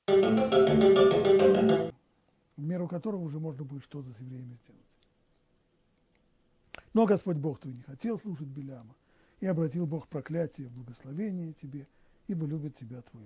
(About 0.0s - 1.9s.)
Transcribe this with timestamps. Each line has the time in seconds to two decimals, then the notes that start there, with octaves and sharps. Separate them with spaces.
0.08 G3
0.23 A2
0.37 C4
0.52 C3 E5
0.67 D2
0.81 G3
0.96 C3 D5
1.11 E2
1.25 G3
1.39 G2 C5
1.55 A1
1.69 E3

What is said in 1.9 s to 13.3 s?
в меру которого уже можно будет что-то с евреями сделать. Но Господь Бог твой не хотел слушать Беляма, и обратил Бог проклятие в благословение тебе, ибо любит тебя твой